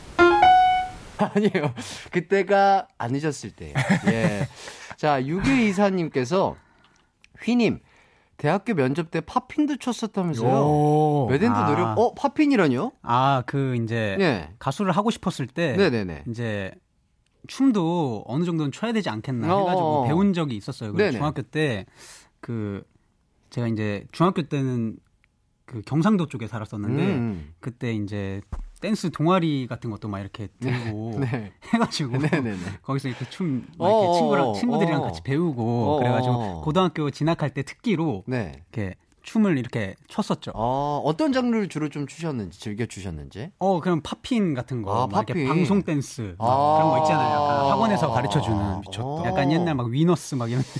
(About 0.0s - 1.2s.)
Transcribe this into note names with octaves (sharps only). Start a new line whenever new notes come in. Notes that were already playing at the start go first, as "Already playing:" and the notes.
F4
G#5
F#5